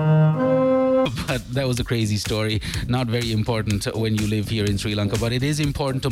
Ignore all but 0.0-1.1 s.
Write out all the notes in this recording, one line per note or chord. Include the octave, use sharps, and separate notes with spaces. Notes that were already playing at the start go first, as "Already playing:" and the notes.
Already playing: D#3
C4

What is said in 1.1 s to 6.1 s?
but that was a crazy story. Not very important when you live here in Sri Lanka, but it is important to